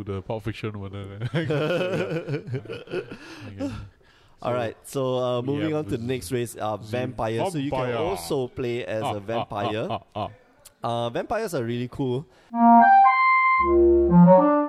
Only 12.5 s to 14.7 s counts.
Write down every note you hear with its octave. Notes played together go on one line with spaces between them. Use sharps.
A#3
G5
C6
C#2
F3
F#3
D4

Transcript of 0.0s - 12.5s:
the Pulp Fiction one. uh, okay. All right, so uh, moving Yeah, on to the next race, uh, vampire. So you can also play as Ah, a vampire. Ah, ah, ah, Uh, vampires are really cool.